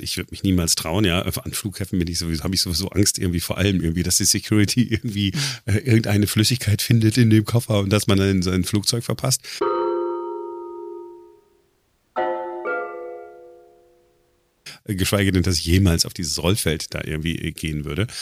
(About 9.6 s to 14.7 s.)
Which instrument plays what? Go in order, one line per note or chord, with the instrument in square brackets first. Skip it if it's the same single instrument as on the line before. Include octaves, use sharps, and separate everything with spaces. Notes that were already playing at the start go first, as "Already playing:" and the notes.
[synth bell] F4 G4 G#4 A#5 D#6
[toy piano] F4 C5 D#5 F#5 A5 E6
G#4 B4 F5